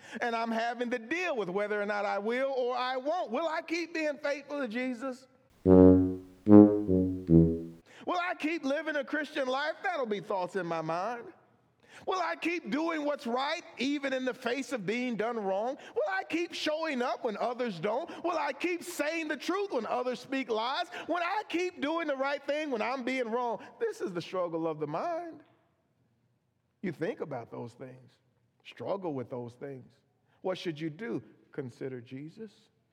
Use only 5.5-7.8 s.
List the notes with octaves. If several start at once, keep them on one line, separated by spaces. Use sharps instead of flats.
F#2
G#2
F#2
E2